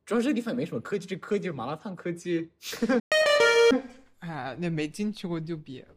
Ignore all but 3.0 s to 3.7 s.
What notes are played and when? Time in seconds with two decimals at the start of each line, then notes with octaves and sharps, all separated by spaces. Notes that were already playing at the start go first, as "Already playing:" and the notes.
3.12 D#5
3.26 D5
3.40 A#4